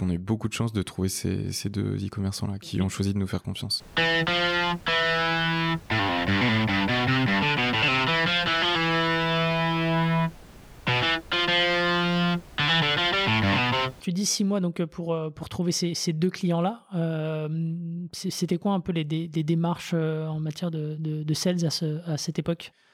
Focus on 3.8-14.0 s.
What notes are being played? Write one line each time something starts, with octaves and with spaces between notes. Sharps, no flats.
E3
F3
E3
A2
G2
F2
G2
B2
A2
G2
B2
C3
G2
D3
B2
A2
D3
C3
E3
F3
E3
F3
E3
B2
E3
F3
F3
D3
E3
D3
F3
G3
A2
G2
C3
B2
C3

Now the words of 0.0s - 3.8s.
on a eu beaucoup de chance de trouver ces, ces deux e-commerçants là qui ont choisi de nous faire confiance.